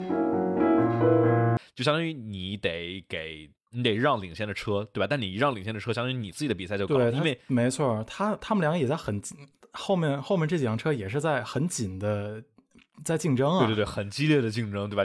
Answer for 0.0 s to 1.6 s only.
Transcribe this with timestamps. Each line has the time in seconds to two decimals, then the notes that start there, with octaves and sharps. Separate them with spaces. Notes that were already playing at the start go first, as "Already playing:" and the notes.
Already playing: F#3
0.09 A#3 C#4 E4
0.33 F#3
0.55 A#3 C#4 E4
0.78 A#2
1.01 A#3 E4 B4
1.24 A#2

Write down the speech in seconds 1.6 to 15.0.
就相当于你得给你得让领先的车，对吧？但你一让领先的车，相当于你自己的比赛就高，对，他因为没错，他他们两个也在很，后面后面这几辆车也是在很紧的在竞争啊，对对对，很激烈的竞争，对吧？